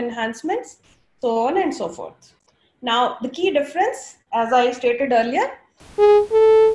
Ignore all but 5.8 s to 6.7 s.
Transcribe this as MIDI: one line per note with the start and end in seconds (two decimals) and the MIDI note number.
5.99 6.20 68
6.32 6.70 69